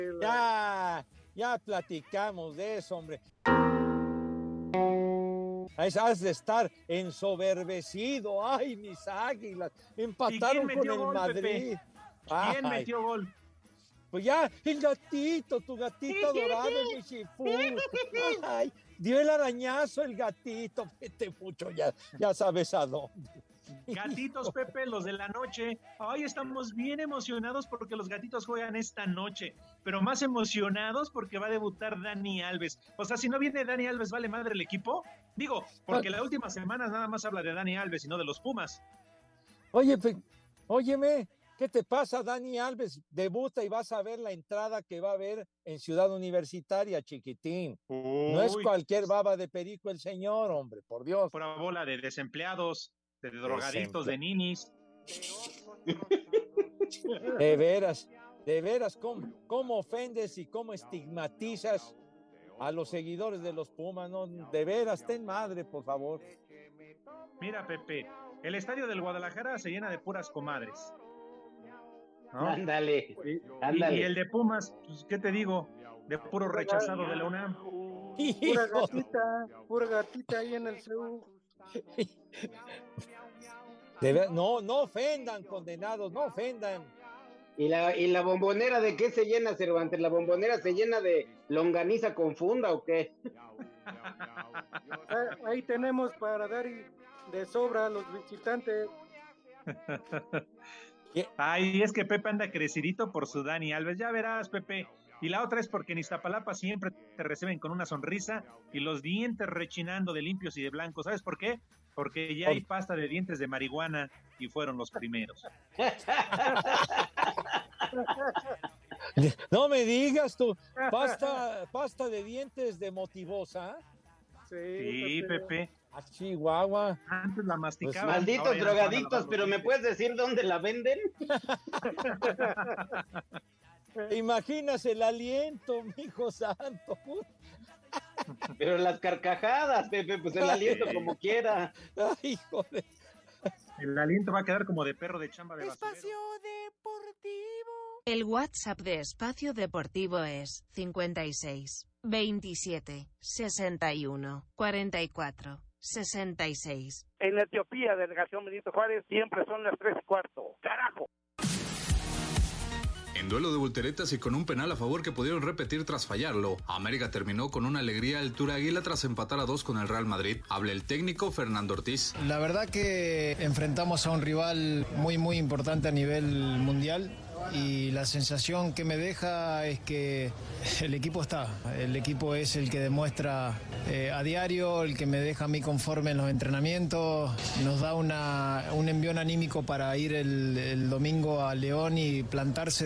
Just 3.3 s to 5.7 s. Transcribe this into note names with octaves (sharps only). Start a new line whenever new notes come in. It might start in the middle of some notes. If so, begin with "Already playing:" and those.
E2 C4 A#4 A#5
F#3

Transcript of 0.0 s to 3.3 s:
Ya, ya platicamos de eso, hombre.